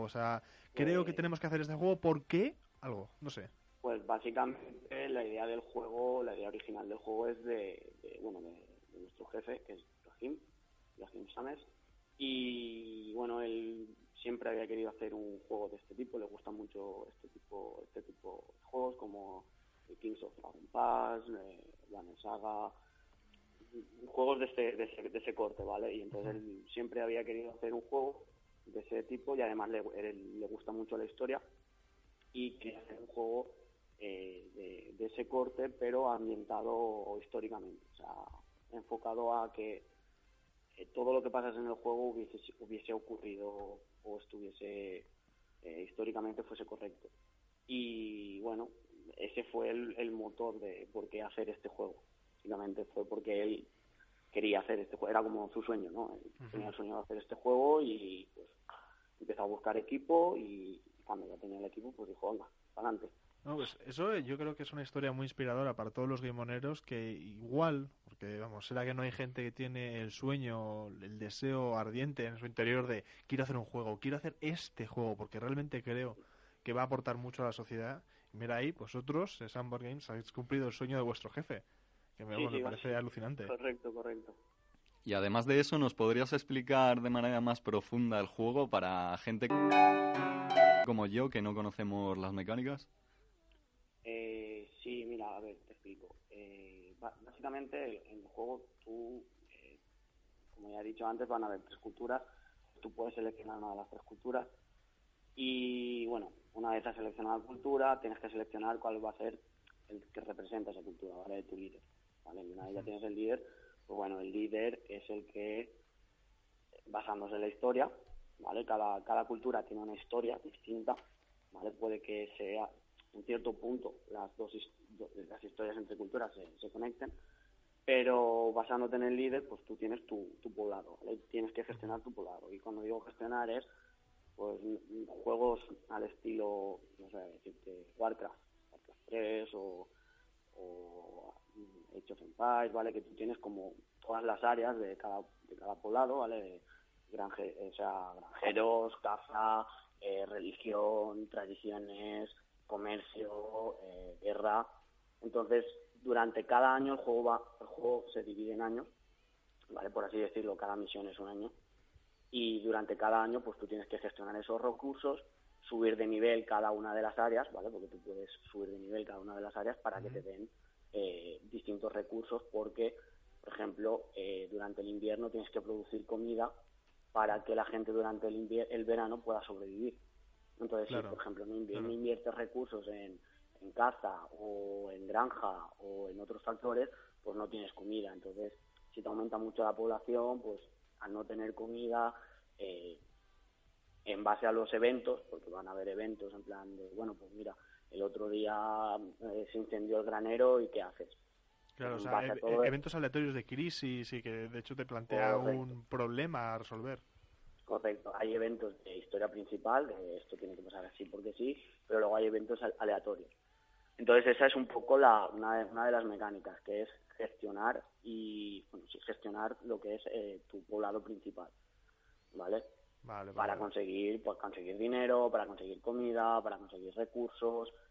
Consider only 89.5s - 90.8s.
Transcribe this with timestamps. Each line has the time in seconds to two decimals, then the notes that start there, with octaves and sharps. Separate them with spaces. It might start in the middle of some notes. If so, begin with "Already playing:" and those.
Already playing: D3 G3
89.71 F#5 G#5
90.14 C#3 F#3
90.50 G5
90.56 E5 F#5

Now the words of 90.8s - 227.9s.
como yo que no conocemos las mecánicas? Eh, sí, mira, a ver, te explico. Eh, básicamente, en el juego tú, eh, como ya he dicho antes, van a haber tres culturas. Tú puedes seleccionar una de las tres culturas. Y bueno, una vez has seleccionado la cultura, tienes que seleccionar cuál va a ser el que representa esa cultura, ¿vale? De tu líder. ¿vale? Y una vez ya tienes el líder, pues bueno, el líder es el que, basándose en la historia, ¿vale? Cada, cada cultura tiene una historia distinta, ¿vale? Puede que sea, en cierto punto, las dos las historias entre culturas se, se conecten, pero basándote en el líder, pues tú tienes tu, tu poblado, ¿vale? Tienes que gestionar tu poblado. Y cuando digo gestionar es, pues, juegos al estilo, no sé, decirte, Warcraft, Warcraft 3 o, o mm, Age of ¿vale? Que tú tienes como todas las áreas de cada, de cada poblado, ¿vale? Granje, sea, granjeros, caza, eh, religión, tradiciones, comercio, eh, guerra. Entonces, durante cada año el juego va, el juego se divide en años, ¿vale? Por así decirlo, cada misión es un año. Y durante cada año, pues tú tienes que gestionar esos recursos, subir de nivel cada una de las áreas, ¿vale? Porque tú puedes subir de nivel cada una de las áreas para que te den eh, distintos recursos, porque, por ejemplo, eh, durante el invierno tienes que producir comida para que la gente durante el, el verano pueda sobrevivir. Entonces, Claro, si por ejemplo no, claro. no inviertes recursos en, en caza o en granja o en otros factores, pues no tienes comida. Entonces, si te aumenta mucho la población, pues al no tener comida, eh, en base a los eventos, porque van a haber eventos en plan de, bueno, pues mira, el otro día eh, se incendió el granero y ¿qué haces? Claro, o sea, todo- eventos aleatorios de crisis y que de hecho te plantea Correcto. un problema a resolver. Correcto, hay eventos de historia principal, de esto tiene que pasar así porque sí, pero luego hay eventos al- aleatorios. Entonces esa es un poco la, una, de, una de las mecánicas, que es gestionar y bueno, sí, gestionar lo que es eh, tu poblado principal, ¿vale? Vale, Para vale. conseguir, pues conseguir dinero, para conseguir comida, para conseguir recursos,